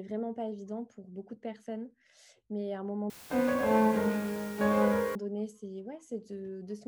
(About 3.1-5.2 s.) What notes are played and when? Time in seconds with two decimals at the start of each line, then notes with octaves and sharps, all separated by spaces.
3.31 B3 C5
3.48 C#5
3.59 C#5
3.63 A3 C5
3.96 G#3 A#4
4.59 G#3 C#5
4.71 C5
4.82 B4
4.91 A#4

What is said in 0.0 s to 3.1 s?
vraiment pas évident pour beaucoup de personnes. Mais à un moment